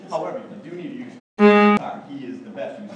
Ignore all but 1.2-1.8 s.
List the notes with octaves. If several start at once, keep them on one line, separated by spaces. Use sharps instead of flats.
G#3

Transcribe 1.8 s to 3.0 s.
car, he is the best used